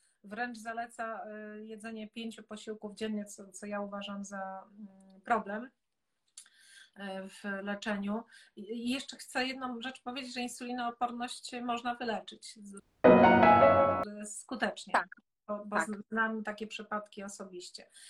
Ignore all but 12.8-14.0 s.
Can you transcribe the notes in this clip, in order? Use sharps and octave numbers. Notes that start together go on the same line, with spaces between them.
B2 F#3 A#3 B4 D#5
F#5 A#5
E5 G#5
C#5 E5